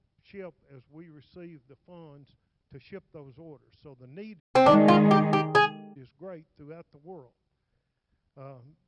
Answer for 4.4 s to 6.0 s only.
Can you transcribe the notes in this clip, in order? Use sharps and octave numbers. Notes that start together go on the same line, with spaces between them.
C4
D#3 G#3 D4 D#4 G#4
F4
G4
G4
G#4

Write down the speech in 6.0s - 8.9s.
is great throughout the world. Um,